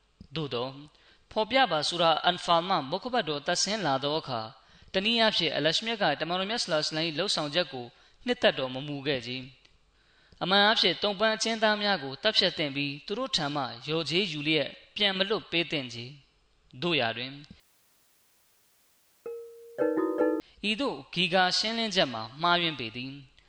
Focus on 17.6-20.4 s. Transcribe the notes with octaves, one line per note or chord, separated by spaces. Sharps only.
A#4
D#4 A#4 B4 C#5 D5
D#4 E4 F#4 D#6
D#4 A4 B4 D5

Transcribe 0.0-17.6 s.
သို့သောဖော်ပြပါဆူရာအန်ဖာမမုခဘတ်တော်တဆင်းလာသောအခါတနည်းအားဖြင့်အလရှမြတ်ကတမန်တော်မြတ်ဆလ္လာလဟ်အလမ်၏လှုပ်ဆောင်ချက်ကိုနှစ်သက်တော်မမူခဲ့ကြအမှန်အဖြစ်တုံပန်းအချင်းသားများကိုတပ်ဖြတ်တင်ပြီးသူတို့ထံမှရော်ကြီးယူလျက် ပြန်မလွတ်ပေးတင်ကြီးတို့ရာတွင်